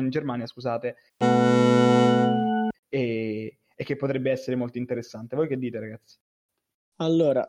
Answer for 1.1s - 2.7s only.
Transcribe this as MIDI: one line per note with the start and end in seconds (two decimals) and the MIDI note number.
1.22 2.47 47
1.22 2.70 57
1.22 2.70 78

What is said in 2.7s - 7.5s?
e, e che potrebbe essere molto interessante. Voi che dite ragazzi? Allora,